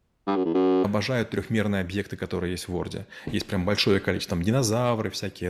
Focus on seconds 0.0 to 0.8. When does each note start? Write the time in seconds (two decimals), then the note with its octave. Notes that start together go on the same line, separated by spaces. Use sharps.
0.27 G2
0.36 F#2
0.45 E2
0.54 F#2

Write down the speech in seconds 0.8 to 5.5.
обожаю трехмерные объекты, которые есть в Word. Есть прям большое количество, там динозавры всякие,